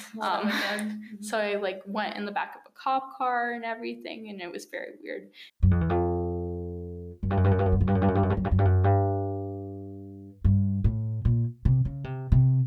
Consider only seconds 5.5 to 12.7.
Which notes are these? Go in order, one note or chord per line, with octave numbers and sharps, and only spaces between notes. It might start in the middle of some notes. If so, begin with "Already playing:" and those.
F#2
F2
E2
F2
F#2
G2
F#2
G2
F#2
G2
F#2
G2
F#2
G2
F#2
G2
F#2
G2
F#2
G2
F#2
G2
F#2
G2
F#2
G2
G2
A2
A#2
C3
C#3
C3
C3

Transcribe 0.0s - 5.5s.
Um, so I like went in the back of a cop car and everything, and it was very weird,